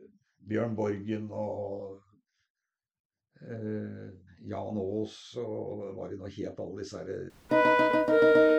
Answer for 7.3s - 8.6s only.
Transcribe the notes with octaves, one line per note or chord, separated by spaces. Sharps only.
D#4 B4
D#4
D#4
D#4
D#4
A#4
D#4
D#4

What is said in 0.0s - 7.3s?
Bjørn Borgen og eh, Jan Aas og hva de nå het, alle disse